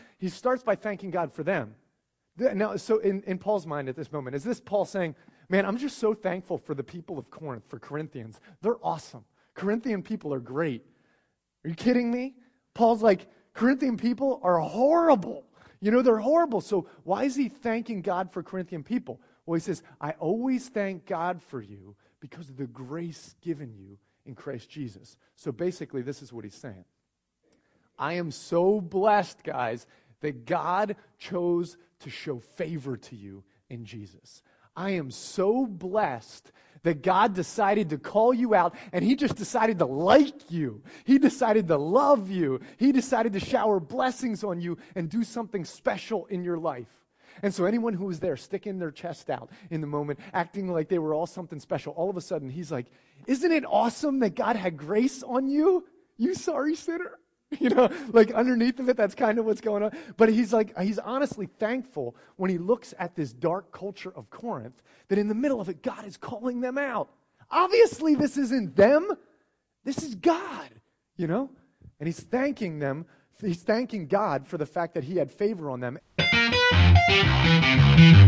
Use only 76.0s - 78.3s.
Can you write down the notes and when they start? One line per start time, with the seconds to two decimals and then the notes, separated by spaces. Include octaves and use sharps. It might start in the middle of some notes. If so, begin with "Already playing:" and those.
76.20 F5
76.33 A#3
76.52 B4
76.72 F2
76.96 F5
77.09 G3
77.23 C2
77.44 E3
77.61 C3
77.77 C#2
77.97 E3
78.13 G2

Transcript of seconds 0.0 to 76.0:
He starts by thanking God for them. Now, so in, in Paul's mind at this moment, is this Paul saying, Man, I'm just so thankful for the people of Corinth, for Corinthians. They're awesome. Corinthian people are great. Are you kidding me? Paul's like, Corinthian people are horrible. You know, they're horrible. So why is he thanking God for Corinthian people? Well, he says, I always thank God for you because of the grace given you in Christ Jesus. So basically, this is what he's saying. I am so blessed, guys, that God chose to show favor to you in Jesus. I am so blessed that God decided to call you out and He just decided to like you. He decided to love you. He decided to shower blessings on you and do something special in your life. And so, anyone who was there sticking their chest out in the moment, acting like they were all something special, all of a sudden, He's like, Isn't it awesome that God had grace on you, you sorry sinner? You know, like underneath of it, that's kind of what's going on. But he's like, he's honestly thankful when he looks at this dark culture of Corinth that in the middle of it, God is calling them out. Obviously, this isn't them. This is God, you know? And he's thanking them. He's thanking God for the fact that he had favor on them.